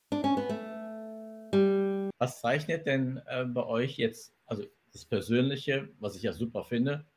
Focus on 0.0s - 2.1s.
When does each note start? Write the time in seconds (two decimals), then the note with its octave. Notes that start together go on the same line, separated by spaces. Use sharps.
0.12 D4
0.24 C#4
0.37 B3
0.49 A3
1.53 G3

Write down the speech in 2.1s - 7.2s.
Was zeichnet denn äh, bei euch jetzt, also das Persönliche, was ich ja super finde,